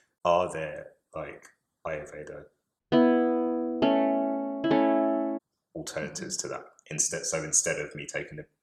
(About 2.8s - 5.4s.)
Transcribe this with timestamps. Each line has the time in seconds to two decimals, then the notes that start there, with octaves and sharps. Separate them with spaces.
2.92 B3 E4
3.82 A3 C#4
4.64 E4
4.71 A3 C#4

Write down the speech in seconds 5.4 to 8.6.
alternatives mm-hmm. to that? Instead, so instead of me taking the